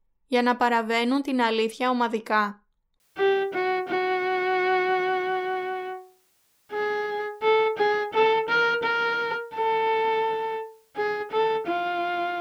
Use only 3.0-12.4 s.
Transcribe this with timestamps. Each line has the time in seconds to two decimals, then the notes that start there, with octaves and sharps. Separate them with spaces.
3.18 G4
3.54 F#4
3.89 F#4
6.72 G#4
7.42 A4
7.78 G#4
8.13 A4
8.49 A#4
8.83 A#4
9.55 A4
10.96 G#4
11.31 A4
11.67 F4